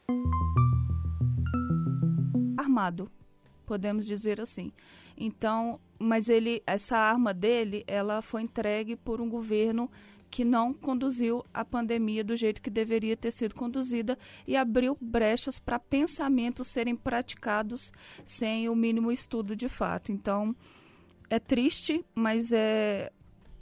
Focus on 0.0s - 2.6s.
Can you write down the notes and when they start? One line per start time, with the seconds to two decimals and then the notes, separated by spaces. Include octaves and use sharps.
0.09 B3 C6
0.25 E2
0.33 C6
0.41 E2
0.56 B2 D6
0.73 E2
0.90 E2
1.05 E2
1.21 B2
1.38 E2
1.46 F6
1.54 B3 E6
1.70 E3
1.86 C3
2.03 E3
2.18 C3
2.35 B3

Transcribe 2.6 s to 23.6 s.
armado, podemos dizer assim. Então, mas ele, essa arma dele, ela foi entregue por um governo que não conduziu a pandemia do jeito que deveria ter sido conduzida e abriu brechas para pensamentos serem praticados sem o mínimo estudo de fato. Então, é triste, mas é